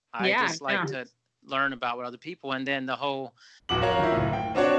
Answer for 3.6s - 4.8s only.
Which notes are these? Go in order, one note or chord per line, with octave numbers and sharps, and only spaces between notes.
D1 G1 F2 F#4 D6 F#7
F4 F#4 A#4 C#5 F5
D#3 E4
F#1 A2
G5
C4 D4 F#4 C#5 D5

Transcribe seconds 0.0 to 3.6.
I yeah, just like yeah. to learn about what other people and then the whole